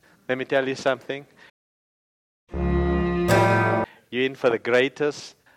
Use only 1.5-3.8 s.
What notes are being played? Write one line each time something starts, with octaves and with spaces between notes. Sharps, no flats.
C#2 F3
A2 G3 B3 D#4